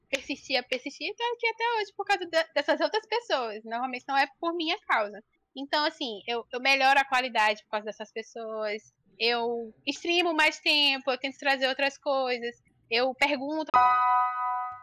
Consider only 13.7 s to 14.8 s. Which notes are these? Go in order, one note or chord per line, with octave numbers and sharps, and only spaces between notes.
F#5 B5 D#6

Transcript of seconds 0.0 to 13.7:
persistia, persistia, e tô aqui até hoje por causa de, dessas outras pessoas. Normalmente não é por minha causa. Então, assim, eu, eu melhoro a qualidade por causa dessas pessoas. Eu streamo mais tempo, eu tento trazer outras coisas. Eu pergunto